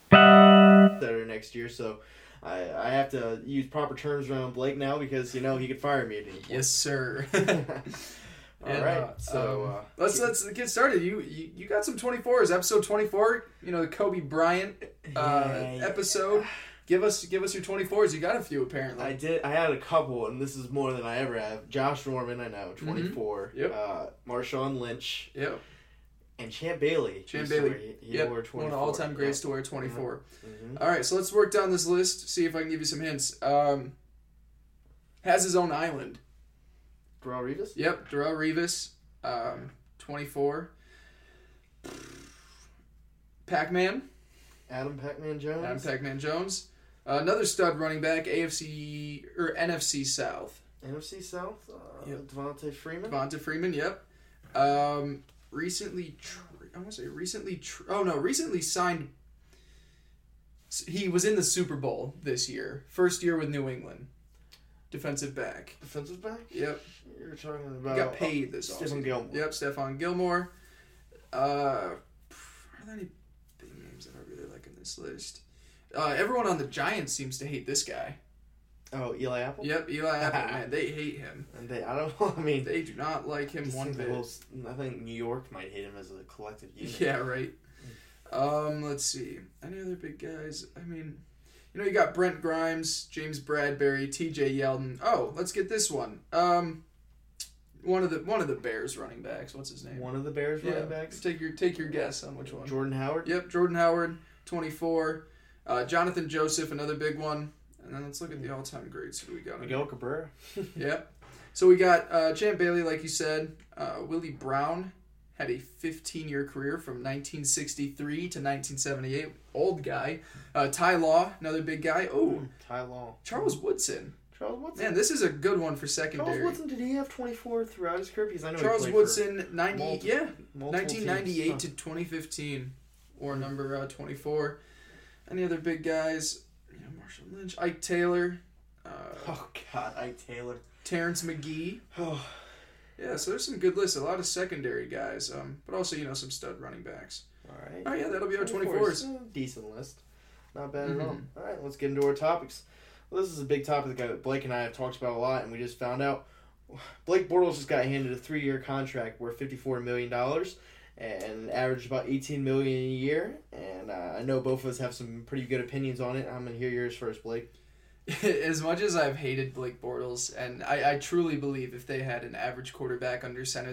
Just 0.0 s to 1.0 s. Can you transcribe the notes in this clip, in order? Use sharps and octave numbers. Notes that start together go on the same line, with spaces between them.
G3 D#5 E5 F#5